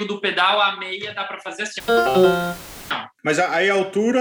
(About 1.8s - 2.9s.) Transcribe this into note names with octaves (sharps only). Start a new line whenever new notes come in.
A#3
F4
C3
F#3
F3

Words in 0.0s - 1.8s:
do pedal, a meia dá para fazer assim,